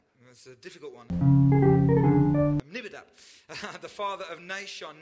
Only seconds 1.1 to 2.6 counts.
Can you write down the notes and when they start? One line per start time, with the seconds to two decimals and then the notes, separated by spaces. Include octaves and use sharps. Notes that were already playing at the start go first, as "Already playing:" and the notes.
Already playing: F2
1.21 C#3
1.52 G#4
1.62 F2 G4
1.89 A#4
1.97 A4
2.04 D3 G#4
2.35 D5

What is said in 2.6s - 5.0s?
Amminadab, the father of Nahshon.